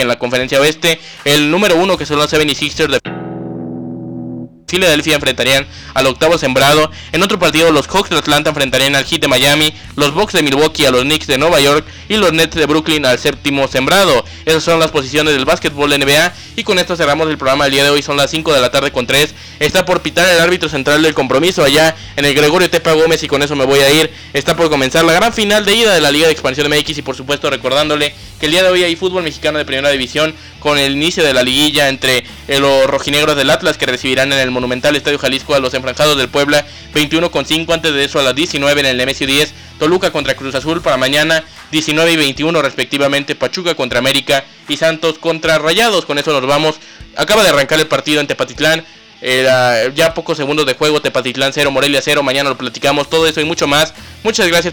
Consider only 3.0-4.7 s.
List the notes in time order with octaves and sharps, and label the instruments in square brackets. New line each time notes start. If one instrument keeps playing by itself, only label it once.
[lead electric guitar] B1 E2